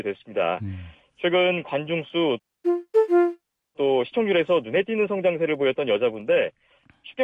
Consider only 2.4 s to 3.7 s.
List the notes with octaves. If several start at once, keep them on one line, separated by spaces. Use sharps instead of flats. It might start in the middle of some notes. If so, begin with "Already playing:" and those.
F4
A4
F4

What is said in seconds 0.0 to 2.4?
됐습니다. 음. 최근 관중수